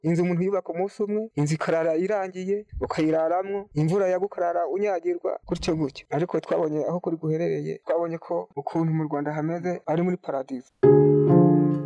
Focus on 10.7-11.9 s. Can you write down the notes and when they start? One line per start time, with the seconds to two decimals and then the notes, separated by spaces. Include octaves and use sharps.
10.83 D2 G#4
11.27 D3 F3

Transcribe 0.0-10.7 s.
Inzu umuntu yubaka umunsi umwe inzu ikarara irangiye ukayiraramwo imvura yagukarara unyagirwa gutyo gutyo. Ariko twabonye aho kuri guherereye twabonye ko ukuntu mu rwanda hameze ari muri paradizo.